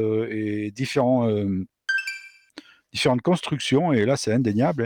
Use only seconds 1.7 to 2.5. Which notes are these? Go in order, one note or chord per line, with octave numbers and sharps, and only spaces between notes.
G6
E7
D7